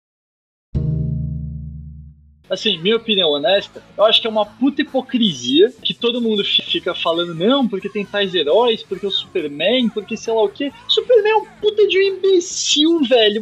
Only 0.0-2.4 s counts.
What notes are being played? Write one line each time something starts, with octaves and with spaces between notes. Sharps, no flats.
D2 C3 D#3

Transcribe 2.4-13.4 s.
Assim, minha opinião honesta, eu acho que é uma puta hipocrisia que todo mundo fi- fica falando, não, porque tem tais heróis, porque o Superman, porque sei lá o quê. Superman é um puta de um imbecil, velho.